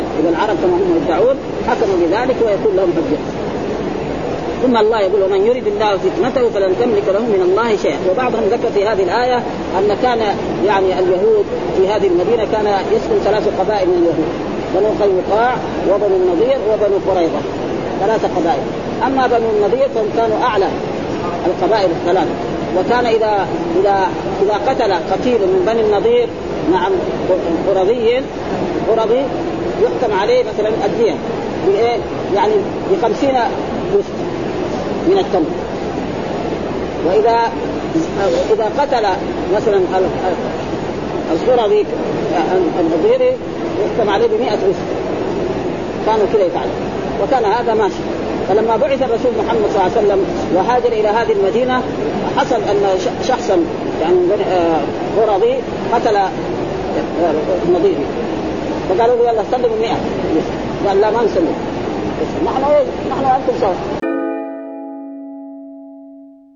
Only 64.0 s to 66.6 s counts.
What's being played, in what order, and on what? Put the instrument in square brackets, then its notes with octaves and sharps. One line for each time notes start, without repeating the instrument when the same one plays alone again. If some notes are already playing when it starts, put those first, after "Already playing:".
[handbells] C#4 E5 [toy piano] E4 A4 C5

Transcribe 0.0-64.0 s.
إلى العرب كما هم يدعون حكموا بذلك ويكون لهم حجة. ثم الله يقول ومن يريد الله فتنته فلن تملك له من الله شيئا. وبعضهم ذكر في هذه الآية أن كان يعني اليهود في هذه المدينة كان يسكن ثلاث قبائل من اليهود بنو قينقاع وبنو النضير وبنو قريظة. ثلاثة قبائل. أما بنو النضير فهم كانوا أعلى القبائل الثلاث. وكان إذا إذا إذا قتل قتيل من بني النضير نعم قرظي قرظي يحكم عليه مثلا الدين بإيه؟ يعني بخمسين وسط من التمر. وإذا إذا قتل مثلا القرظي النظيري يحكم عليه بمئة وسط. كانوا كذا يفعلوا وكان هذا ماشي. فلما بعث الرسول محمد صلى الله عليه وسلم وهاجر إلى هذه المدينة حصل أن شخصا يعني غرضي قتل نظيري فقالوا له يلا سلموا 100 قال لا ما نسلم نحن نحن أنتم سوا.